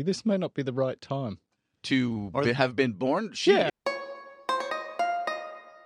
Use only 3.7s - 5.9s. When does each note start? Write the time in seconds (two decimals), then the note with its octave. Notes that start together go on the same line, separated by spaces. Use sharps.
3.86 C#5
4.49 C5
4.60 C#5
4.71 D#5
4.99 F5
5.27 D#5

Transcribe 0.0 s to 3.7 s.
This may not be the right time. To be- have been born, she Yeah.